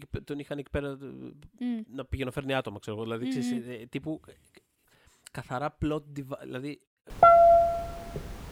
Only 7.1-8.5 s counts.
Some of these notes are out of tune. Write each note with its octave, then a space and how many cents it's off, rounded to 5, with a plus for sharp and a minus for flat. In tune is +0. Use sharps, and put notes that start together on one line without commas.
F5 -45